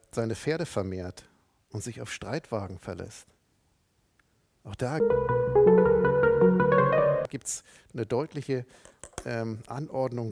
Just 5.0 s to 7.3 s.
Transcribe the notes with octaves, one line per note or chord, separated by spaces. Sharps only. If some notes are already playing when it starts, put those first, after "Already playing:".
Already playing: G#3 A4 A#4
C2 B4
B2 B4
C2
G#4
F#3 A4
B4
D2 A#4
C#3 B4
D2 A#4
F#3 A#4
D2 B4
C#5
C#3 C5
D#5
D2 D5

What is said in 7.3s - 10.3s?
gibt es eine deutliche ähm, Anordnung